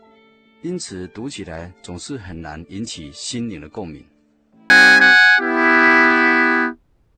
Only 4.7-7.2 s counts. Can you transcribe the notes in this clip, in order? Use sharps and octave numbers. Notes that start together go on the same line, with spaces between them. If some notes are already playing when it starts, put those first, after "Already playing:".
Already playing: G3 C4 D#4 G4 F#5 G#5
F#5 G#5
B3 E4 G4